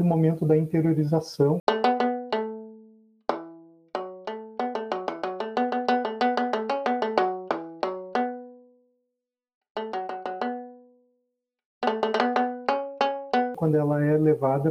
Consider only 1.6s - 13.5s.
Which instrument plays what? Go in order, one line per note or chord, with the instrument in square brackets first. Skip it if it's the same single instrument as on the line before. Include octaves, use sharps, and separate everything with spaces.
[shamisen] A3
B3
B3
A3
E3
F#3
A3
B3
A3
F#3
E3
F#3
A3
B3
B3
B3
A3
B3
B3
A3
C#4
B3
A3
F#3
E3
F#3
B3
A3
F#3
F#3
F#3
B3
B3
A3
A3
A3
B3
B3
C#4
C#4
B3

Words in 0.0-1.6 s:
do momento da interiorização,